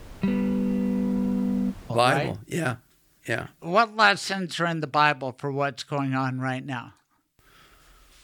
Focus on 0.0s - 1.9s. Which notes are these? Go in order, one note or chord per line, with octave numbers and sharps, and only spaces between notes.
G3 B3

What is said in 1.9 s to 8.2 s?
The Bible. right? Yeah. Yeah. What lessons are in the Bible for what's going on right now?